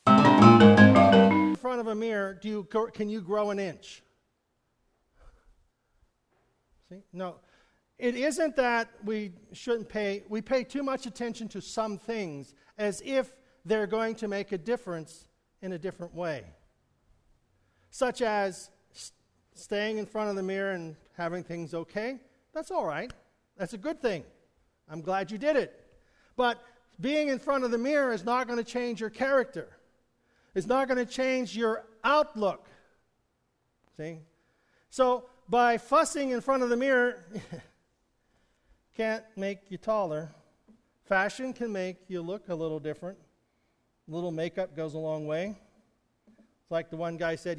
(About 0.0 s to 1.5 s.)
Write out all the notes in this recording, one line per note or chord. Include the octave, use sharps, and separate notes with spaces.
C3 G#3
D3
C3 D4
G#2
A#2 G#3
G#2 A#4
G#2 C4
G2 G3
G2 A#4
D#4